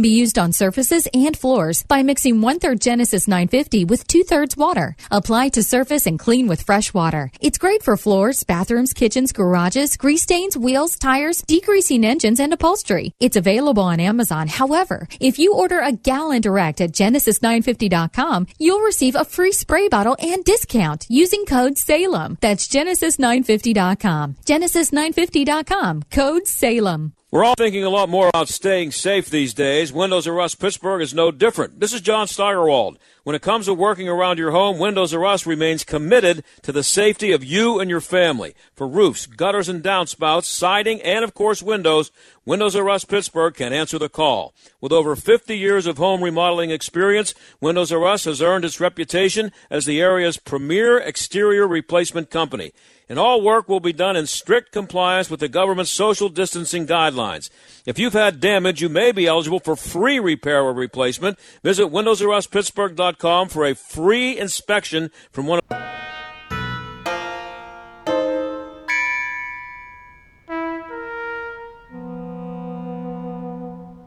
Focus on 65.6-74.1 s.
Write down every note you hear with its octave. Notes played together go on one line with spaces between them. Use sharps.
D#4 F#5
B1 E2 B2 A4 B4
F3 A#3
D#4 A4 C5
B5 G#6 A6 B6 C#7 D7
E4
A#4
F3 B3